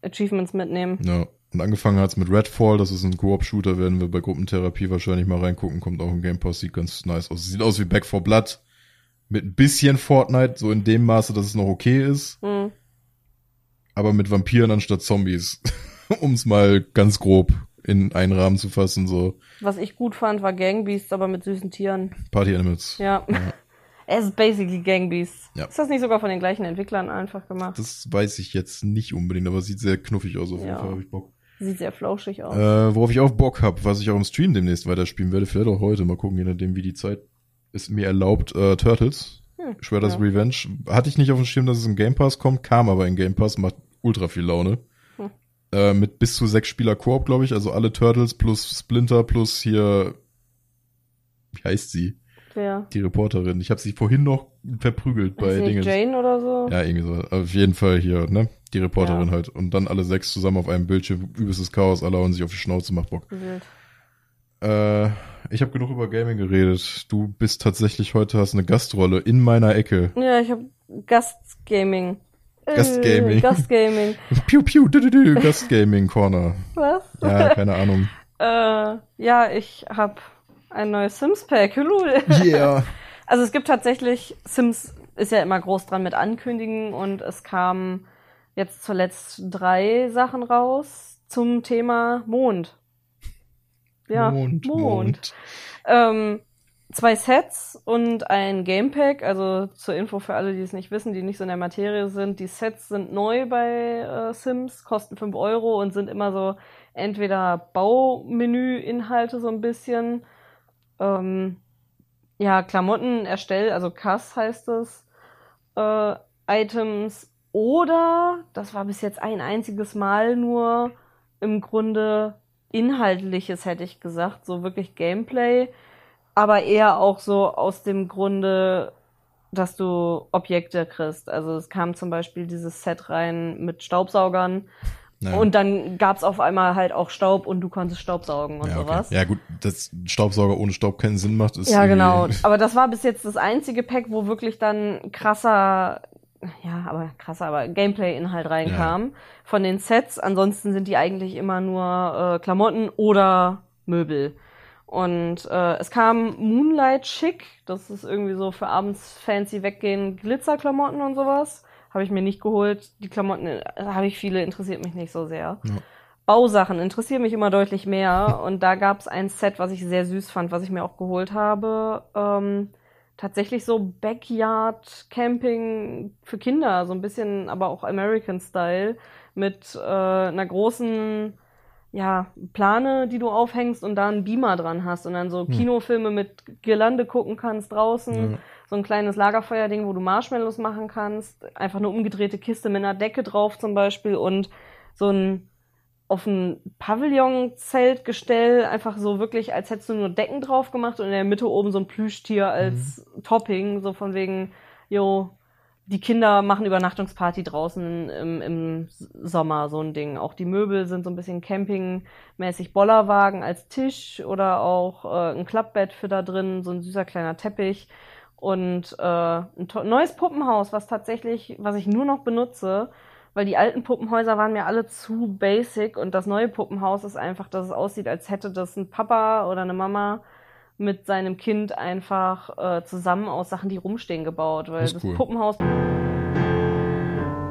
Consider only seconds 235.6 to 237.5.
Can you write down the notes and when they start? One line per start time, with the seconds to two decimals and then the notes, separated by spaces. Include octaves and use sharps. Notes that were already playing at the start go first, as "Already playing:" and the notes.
Already playing: F1 F2 C#3 F3 B3
236.34 F1 F2 C#3 F3 A3
237.16 F#1 F#2 D3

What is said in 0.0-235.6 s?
Achievements mitnehmen. Ja. Und angefangen hat's mit Redfall, das ist ein Koop-Shooter, werden wir bei Gruppentherapie wahrscheinlich mal reingucken, kommt auch im Game Pass, sieht ganz nice aus. Sieht aus wie Back 4 Blood. Mit ein bisschen Fortnite, so in dem Maße, dass es noch okay ist, Hm. aber mit Vampiren anstatt Zombies. Um's mal ganz grob in einen Rahmen zu fassen, so Was ich gut fand, war Gangbeasts, aber mit süßen Tieren. Party Animals. Ja. es ist basically Gangbeasts. Ja. Ist das nicht sogar von den gleichen Entwicklern einfach gemacht? Das weiß ich jetzt nicht unbedingt, aber sieht sehr knuffig aus, auf jeden Ja. Fall habe ich Bock. Sieht sehr flauschig aus. Äh, worauf ich auch Bock hab, was ich auch im Stream demnächst weiterspielen werde, vielleicht auch heute, mal gucken, je nachdem, wie die Zeit es mir erlaubt, äh, Turtles. Hm, Shredder's ja. Revenge. Hatte ich nicht auf dem Schirm, dass es im Game Pass kommt, kam aber in Game Pass, macht ultra viel Laune. Äh, mit bis zu sechs Spieler Koop, glaube ich, also alle Turtles plus Splinter plus hier, wie heißt sie? Wer? Die Reporterin. Ich habe sie vorhin noch verprügelt bei Ist Dingen. Jane oder so? Ja, irgendwie so. Auf jeden Fall hier, ne? Die Reporterin Ja. halt. Und dann alle sechs zusammen auf einem Bildschirm, übelstes Chaos, alle hauen sich auf die Schnauze, macht Bock. Wild. Äh, ich habe genug über Gaming geredet. Du bist tatsächlich heute, hast eine Gastrolle in meiner Ecke. Ja, ich habe Gastgaming. Äh, Gastgaming. Gastgaming. Piu, piu, du, du, du, Gastgaming Corner. Was? Ja, keine Ahnung. Äh, ja, ich habe ein neues Sims-Pack. Lul. Yeah. Also es gibt tatsächlich, Sims ist ja immer groß dran mit Ankündigen und es kamen jetzt zuletzt drei Sachen raus zum Thema Mond. Ja, Mond. Mond. Ähm, zwei Sets und ein Gamepack. Also zur Info für alle, die es nicht wissen, die nicht so in der Materie sind. Die Sets sind neu bei äh, Sims, kosten 5 Euro und sind immer so entweder Baumenü-Inhalte so ein bisschen. Ähm, ja, Klamotten erstell, also Kass heißt es, äh, Items oder, das war bis jetzt ein einziges Mal nur, im Grunde inhaltliches, hätte ich gesagt, so wirklich Gameplay, aber eher auch so aus dem Grunde, dass du Objekte kriegst. Also es kam zum Beispiel dieses Set rein mit Staubsaugern Ja. und dann gab's auf einmal halt auch Staub und du konntest Staubsaugen und ja, okay. sowas. ja gut, dass Staubsauger ohne Staub keinen Sinn macht, ist Ja, genau. Aber das war bis jetzt das einzige Pack, wo wirklich dann krasser, ja, aber krasser, aber Gameplay-Inhalt reinkam von den Sets. Ansonsten sind die eigentlich immer nur äh, Klamotten oder Möbel. Und äh, es kam Moonlight Chic, das ist irgendwie so für abends fancy weggehen, Glitzerklamotten und sowas. Habe ich mir nicht geholt. Die Klamotten äh, habe ich viele, interessiert mich nicht so sehr. Ja. Bausachen interessieren mich immer deutlich mehr. Und da gab es ein Set, was ich sehr süß fand, was ich mir auch geholt habe. Ähm, tatsächlich so Backyard-Camping für Kinder, so ein bisschen, aber auch American-Style, mit äh, einer großen ja, Plane, die du aufhängst und da einen Beamer dran hast und dann so Hm. Kinofilme mit Girlande gucken kannst draußen. Ja. So ein kleines Lagerfeuerding, wo du Marshmallows machen kannst. Einfach eine umgedrehte Kiste mit einer Decke drauf zum Beispiel und so ein auf ein Pavillon-Zeltgestell, einfach so wirklich, als hättest du nur Decken drauf gemacht und in der Mitte oben so ein Plüschtier als Topping, so von wegen, jo, die Kinder machen Übernachtungsparty draußen im, im Sommer, so ein Ding. Auch die Möbel sind so ein bisschen campingmäßig Bollerwagen als Tisch oder auch äh, ein Klappbett für da drin, so ein süßer kleiner Teppich und äh, ein neues Puppenhaus, was tatsächlich, was ich nur noch benutze, weil die alten Puppenhäuser waren mir alle zu basic und das neue Puppenhaus ist einfach, dass es aussieht, als hätte das ein Papa oder eine Mama mit seinem Kind einfach äh, zusammen aus Sachen, die rumstehen, gebaut. Weil Das das cool. Puppenhaus